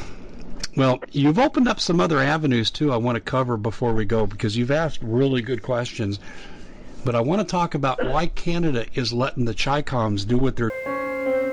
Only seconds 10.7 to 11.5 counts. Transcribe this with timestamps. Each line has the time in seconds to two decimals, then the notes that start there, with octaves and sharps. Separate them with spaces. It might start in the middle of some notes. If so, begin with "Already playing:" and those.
Already playing: C5
10.86 C#4
11.26 C4